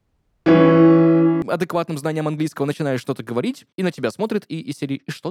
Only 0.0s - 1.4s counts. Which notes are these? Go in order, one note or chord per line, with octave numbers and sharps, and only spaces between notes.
E3 C#4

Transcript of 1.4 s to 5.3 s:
адекватным знанием английского, начинаешь что-то говорить, и на тебя смотрят и, и серии, и что